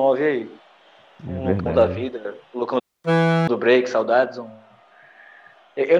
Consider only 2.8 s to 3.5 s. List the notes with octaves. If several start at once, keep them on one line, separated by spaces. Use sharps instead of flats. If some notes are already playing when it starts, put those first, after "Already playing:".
E3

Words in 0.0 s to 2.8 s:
9 aí. É Um. Lucão da vida, o Lucão